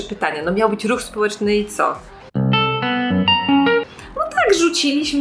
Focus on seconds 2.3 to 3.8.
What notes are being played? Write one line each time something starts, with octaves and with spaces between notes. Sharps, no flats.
C2
A4
B3
F#2
A#5
C#4
A#4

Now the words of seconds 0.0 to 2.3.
pytania. No miał być ruch społeczny i co?